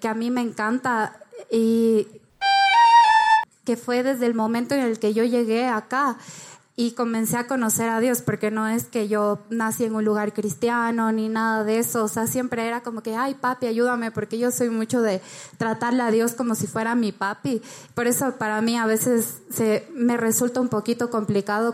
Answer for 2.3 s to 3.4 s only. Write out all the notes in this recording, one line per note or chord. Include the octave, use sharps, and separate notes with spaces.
G5
A#5
A5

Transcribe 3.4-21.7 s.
que fue desde el momento en el que yo llegué acá y comencé a conocer a Dios, porque no es que yo nací en un lugar cristiano ni nada de eso, o sea, siempre era como que, ay papi, ayúdame, porque yo soy mucho de tratarle a Dios como si fuera mi papi. Por eso para mí a veces se, me resulta un poquito complicado